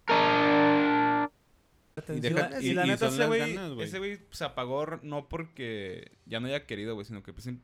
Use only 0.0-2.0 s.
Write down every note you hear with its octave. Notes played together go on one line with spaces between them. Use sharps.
D4 A#4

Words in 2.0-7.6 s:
y pretensiones. deja- Y, Y- la neta, ese güey, se apagó no porque ya no haya querido, güey, sino que pues, sim-